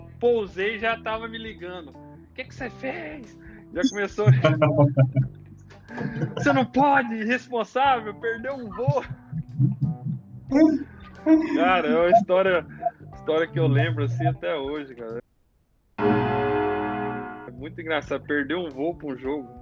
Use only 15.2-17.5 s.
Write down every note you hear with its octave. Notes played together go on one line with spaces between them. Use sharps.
B1 G#2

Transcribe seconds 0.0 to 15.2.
pousei já tava me ligando. O que, que você fez? Já começou. você não pode, irresponsável, perdeu um voo. Cara, é uma história história que eu lembro assim até hoje, cara.